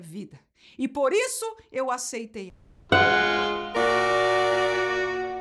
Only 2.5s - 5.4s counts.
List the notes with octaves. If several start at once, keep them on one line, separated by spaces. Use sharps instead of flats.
G#3 F4 F#5
A#2 F#4 A#4 D5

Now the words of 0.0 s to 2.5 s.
vida. E por isso eu aceitei